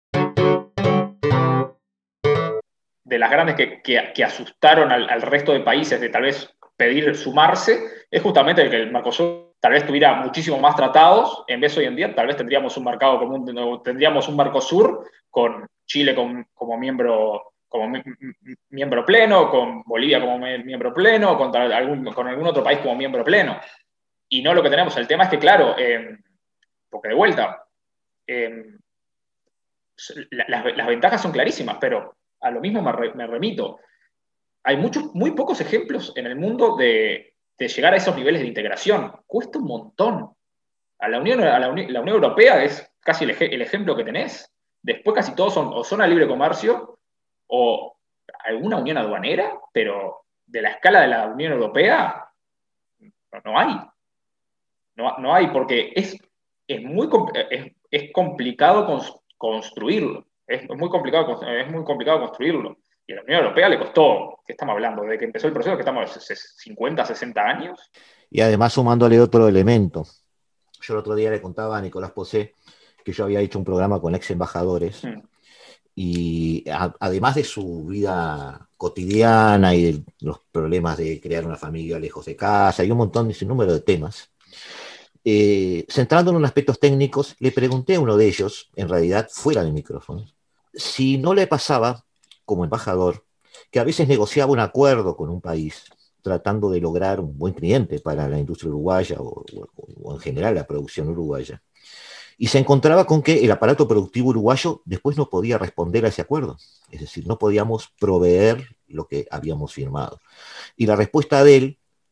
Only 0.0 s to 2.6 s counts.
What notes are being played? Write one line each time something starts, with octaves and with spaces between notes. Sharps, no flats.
D3 F#3
D3 F#3
G3
D3 F#3
D3
C3 E3
D3
E3